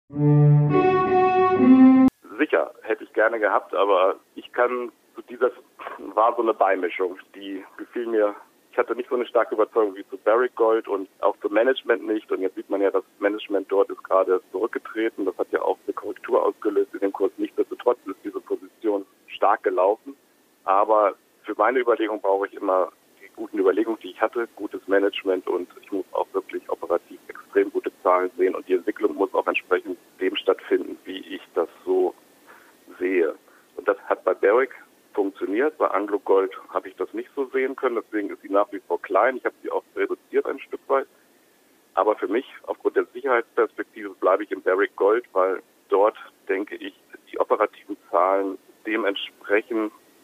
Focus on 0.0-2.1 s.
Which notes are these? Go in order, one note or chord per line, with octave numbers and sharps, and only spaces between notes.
D3
F#4
F#4
C4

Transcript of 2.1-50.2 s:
Sicher, hätte ich gerne gehabt, aber ich kann dieser war so eine Beimischung, die gefiel mir. Ich hatte nicht so eine starke Überzeugung wie zu Barrick Gold und auch zum Management nicht. Und jetzt sieht man ja, das Management dort ist gerade zurückgetreten. Das hat ja auch eine Korrektur ausgelöst in dem Kurs. Nichtsdestotrotz ist diese Position stark gelaufen. Aber für meine Überlegung brauche ich immer die guten Überlegungen, die ich hatte, gutes Management und ich muss auch wirklich operativ extrem gute Zahlen sehen und die Entwicklung muss auch entsprechend dem stattfinden, wie ich das so sehe. Und das hat bei Barrick funktioniert. Bei Anglo Gold habe ich das nicht so sehen können, deswegen ist sie nach wie vor klein. Ich habe sie auch reduziert ein Stück weit. Aber für mich, aufgrund der Sicherheitsperspektive, bleibe ich im Barrick Gold, weil dort, denke ich, die operativen Zahlen dem entsprechen,